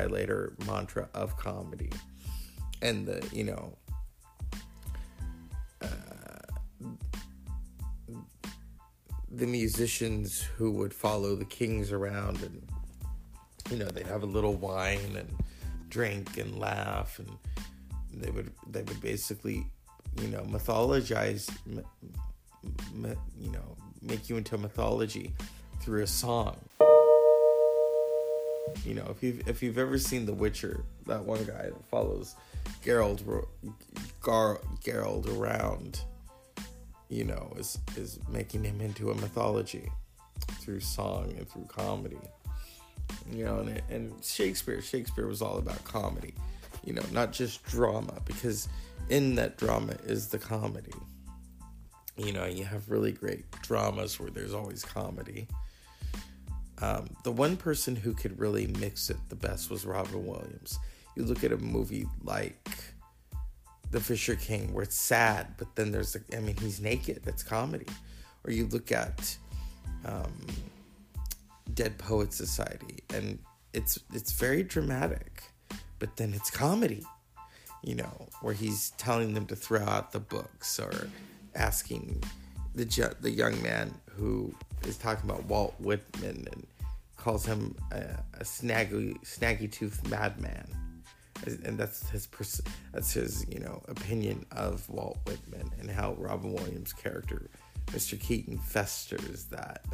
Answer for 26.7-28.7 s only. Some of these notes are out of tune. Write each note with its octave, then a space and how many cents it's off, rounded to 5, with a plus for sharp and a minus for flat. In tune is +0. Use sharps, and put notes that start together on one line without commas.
A#4 +0 D#5 -40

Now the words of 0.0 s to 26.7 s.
later mantra of comedy and the you know uh, the musicians who would follow the kings around and you know they'd have a little wine and drink and laugh and they would they would basically you know, mythologize, you know, make you into mythology through a song.